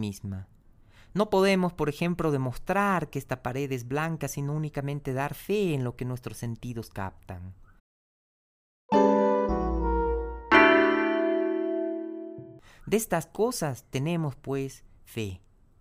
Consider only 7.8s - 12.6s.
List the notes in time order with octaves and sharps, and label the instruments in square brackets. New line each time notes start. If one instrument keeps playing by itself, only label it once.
[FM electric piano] G#3 C#4 G4 [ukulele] G#4 D5 A5 [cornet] B4
[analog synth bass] A#1 [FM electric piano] E4 [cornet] F#4
[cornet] A#4
[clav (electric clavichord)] A3 D4 G4 [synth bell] E4 F#4 E5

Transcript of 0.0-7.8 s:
misma. No podemos, por ejemplo, demostrar que esta pared es blanca sino únicamente dar fe en lo que nuestros sentidos captan.